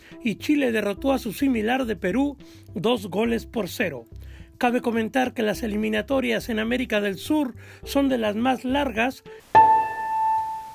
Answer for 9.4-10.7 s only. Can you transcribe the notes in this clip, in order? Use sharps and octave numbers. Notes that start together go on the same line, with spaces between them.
A5